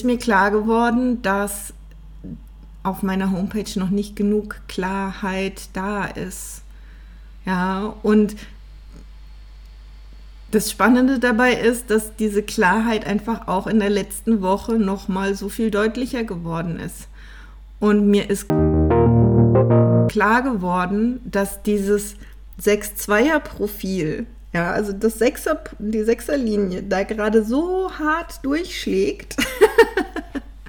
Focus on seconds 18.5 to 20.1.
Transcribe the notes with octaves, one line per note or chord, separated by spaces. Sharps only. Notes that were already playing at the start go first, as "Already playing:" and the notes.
Already playing: D#3 A#3 D#4 G4
D#2
D#2
A#2 F4 A#4
A#2
G3
A#2
A#3 G4 C5
A#2 A#4 D#5
F3